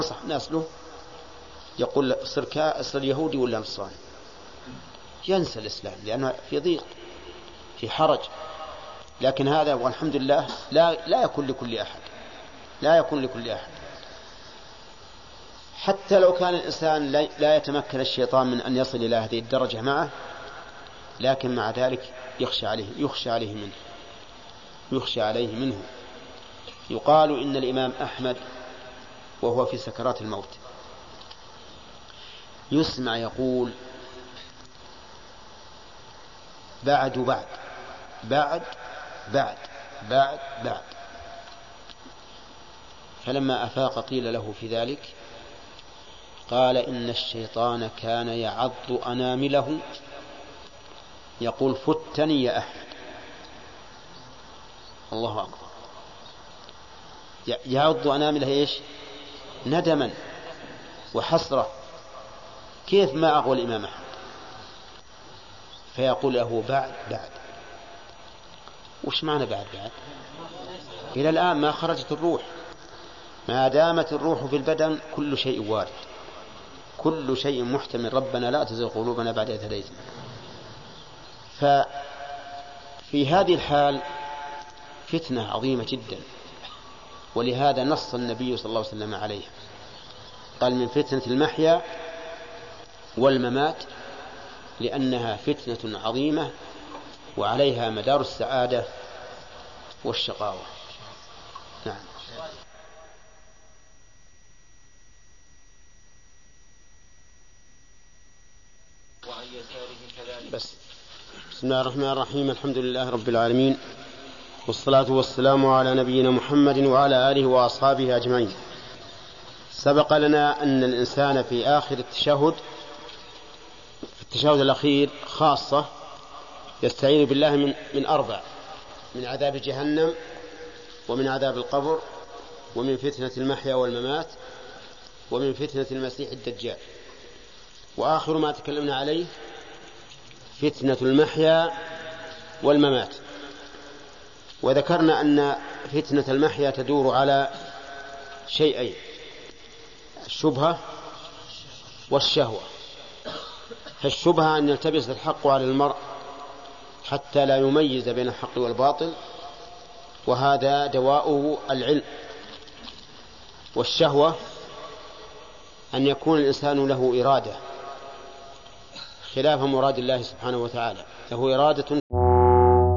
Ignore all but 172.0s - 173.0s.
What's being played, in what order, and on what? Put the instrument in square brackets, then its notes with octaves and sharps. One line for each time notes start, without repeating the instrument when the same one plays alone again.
[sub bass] F2 [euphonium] B2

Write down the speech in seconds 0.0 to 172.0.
أنصح الناس له يقول صر صر يهودي ولا نصراني؟ ينسى الإسلام لأنه في ضيق في حرج. لكن هذا والحمد لله لا لا يكون لكل أحد. لا يكون لكل أحد. حتى لو كان الإنسان لا يتمكن الشيطان من أن يصل إلى هذه الدرجة معه لكن مع ذلك يخشى عليه يخشى عليه منه. يخشى عليه منه. يقال إن الإمام أحمد وهو في سكرات الموت. يسمع يقول بعد بعد بعد بعد بعد بعد. فلما أفاق قيل له في ذلك قال إن الشيطان كان يعض أنامله. يقول فتني يا أحمد. الله أكبر. يعض أنامله إيش؟ ندما وحسرة. كيف ما أغوى الإمام أحمد؟ فيقول له بعد بعد. وش معنى بعد بعد؟ إلى الآن ما خرجت الروح. ما دامت الروح في البدن كل شيء وارد. كل شيء محتمل. ربنا لا تزغ قلوبنا بعد إذ هديتنا ففي هذه الحال فتنة عظيمة جدا. ولهذا نص النبي صلى الله عليه وسلم عليها. قال من فتنة المحيا والممات لأنها فتنة عظيمة وعليها مدار السعادة والشقاوة. نعم. بس. بسم الله الرحمن الرحيم. الحمد لله رب العالمين. والصلاة والسلام على نبينا محمد وعلى آله وأصحابه أجمعين. سبق لنا أن الإنسان في آخر التشهد في التشهد الأخير خاصة يستعين بالله من من أربع من عذاب جهنم ومن عذاب القبر ومن فتنة المحيا والممات ومن فتنة المسيح الدجال. وآخر ما تكلمنا عليه فتنة المحيا والممات. وذكرنا أن فتنة المحيا تدور على شيئين الشبهة والشهوة. فالشبهة أن يلتبس الحق على المرء حتى لا يميز بين الحق والباطل وهذا دواؤه العلم. والشهوة أن يكون الإنسان له إرادة خلاف مراد الله سبحانه وتعالى. له إرادة